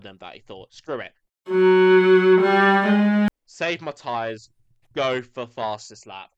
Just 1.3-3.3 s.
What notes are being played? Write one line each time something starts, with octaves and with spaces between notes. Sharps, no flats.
F#3
G3
G#3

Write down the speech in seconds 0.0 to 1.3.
them that he thought, screw it,